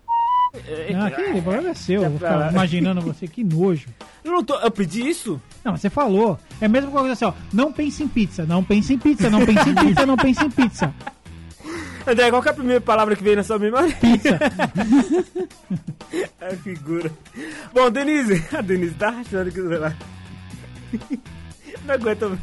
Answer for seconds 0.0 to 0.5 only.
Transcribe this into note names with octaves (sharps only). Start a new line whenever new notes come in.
A#5
B5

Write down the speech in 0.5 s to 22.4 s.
é- Não, aqui o problema é seu. Eu vou ficar imaginando você, que nojo. Eu não tô. Eu pedi isso? Não, mas você falou. É a mesma coisa assim, ó. Não pense em pizza, não pense em pizza, não pense em pizza, não pense em pizza. André, qual que é a primeira palavra que veio na sua memória? Pizza. É figura. Bom, Denise. A Denise tá achando que. sei lá. Não aguento.